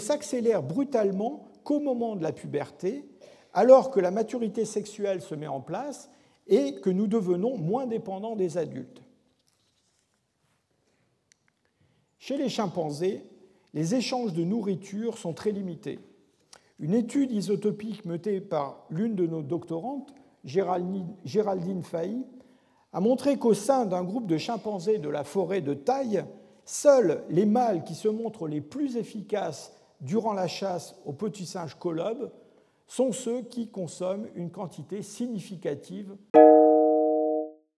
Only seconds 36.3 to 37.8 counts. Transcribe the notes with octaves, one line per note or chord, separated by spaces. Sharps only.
D#4 A#4 D#5 F#5